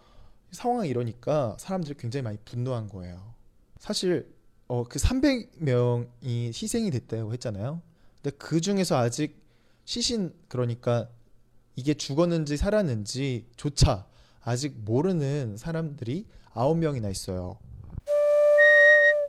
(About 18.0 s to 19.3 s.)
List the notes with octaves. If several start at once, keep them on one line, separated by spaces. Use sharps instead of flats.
D5
A#6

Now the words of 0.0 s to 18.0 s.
상황이 이러니까 사람들이 굉장히 많이 분노한 거예요. 사실 어그 300명이 희생이 됐다고 했잖아요. 근데 그 중에서 아직 시신 그러니까 이게 죽었는지 살았는지조차 아직 모르는 사람들이 9명이나 있어요.